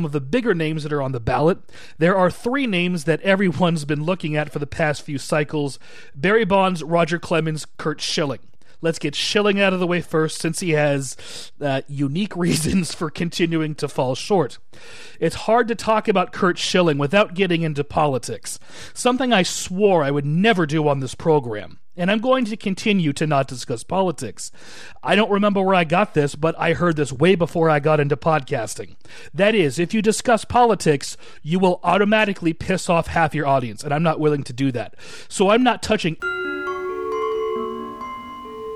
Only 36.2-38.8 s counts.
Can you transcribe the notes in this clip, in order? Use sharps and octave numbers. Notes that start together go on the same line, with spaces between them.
F#4 F6
D4
F#4 C#6
A4
A4 C6
C#6
F#4 C6
A#3
D4
B3 C6
B3
A4